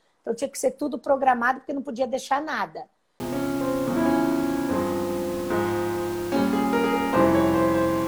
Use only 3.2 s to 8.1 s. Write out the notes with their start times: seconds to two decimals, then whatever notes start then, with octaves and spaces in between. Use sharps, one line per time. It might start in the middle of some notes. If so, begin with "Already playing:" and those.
Already playing: E2 C3 F3 G#3
3.33 C#4
3.61 C4
3.87 E2 C#3 F3 G#3 C#4
3.96 E4
4.06 C#4
4.69 G2 F3 G#3 C4
5.50 G#2 F3 G#3
6.32 A#2 C#4
6.36 G3
6.53 G#4
6.73 A#4
6.84 G#4
6.93 A#4
7.13 F2 C3 E3 G3 C5
7.34 C#5
7.54 C5
7.74 C5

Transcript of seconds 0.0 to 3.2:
Então tinha que ser tudo programado porque não podia deixar nada.